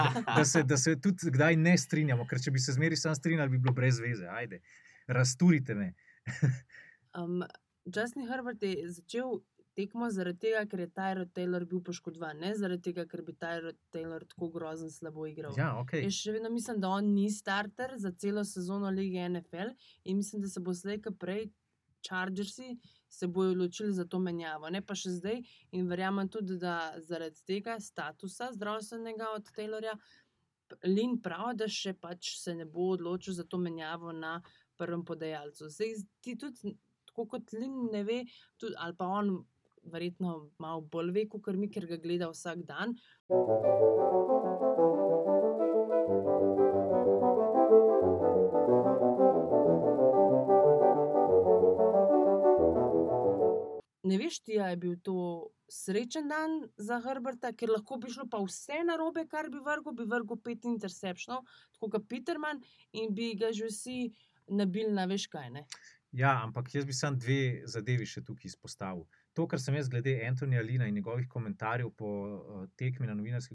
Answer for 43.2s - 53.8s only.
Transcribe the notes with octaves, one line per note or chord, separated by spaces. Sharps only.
B2 F#3
A2
F#3 C4 G4 D5
A2
F#3 C4 G4 D5
F#3
A3 C4
F#3
A3 C4
E3
G3 D4
E3
G3 D4
A3
E4 B4 E5
A3
E4 B4 E5
G2
D3 G3 C4 G4
G2
D3 G3 C4 G4
G2
F#3 B3
G2
F#3 B3
A3
C4 E4 G4
A3
C4 E4 G4
F#2
E3 B3 D4 A4
F#2
E3 B3 D4 A4
B2
G3 C4
B2
G3 C4
E2
B2 A3 D4
E2
B2 A3 D4
C3
G3 D4 G4
C3
G3 D4 G4
D3
F#3 B3 D4 G4
D3
F#3 B3 D4 G4
F#2
F#3 A3
F#2
F#3 A3
G3
D4 F#4
G3
D4 F#4
E2
B2 A3
E2
B2 A3
G2
F#3 A3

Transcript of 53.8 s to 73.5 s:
ne veš ti, je bil to srečen dan za Herberta, ker lahko bi šlo pa vse narobe, kar bi vrgel, bi vrgel pet interceptionov, tako kot Peterman, in bi ga že vsi nabili na veš kaj. Ne? Ja, ampak jaz bi sam dve zadevi še tukaj izpostavil. To, kar sem jaz glede Antonija Lina in njegovih komentarjev po uh, tekmi na novinarski